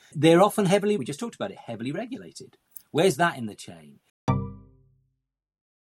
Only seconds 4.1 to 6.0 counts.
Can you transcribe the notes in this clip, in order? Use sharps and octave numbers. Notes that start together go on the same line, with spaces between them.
G1 C3 G3 A#4 B5 D6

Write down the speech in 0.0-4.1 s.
They're often heavily, we just talked about it, heavily regulated. Where's that in the chain?